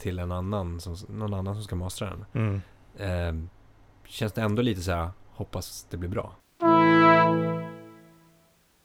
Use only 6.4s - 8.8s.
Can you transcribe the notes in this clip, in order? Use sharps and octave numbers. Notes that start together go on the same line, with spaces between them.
A2 E3 E4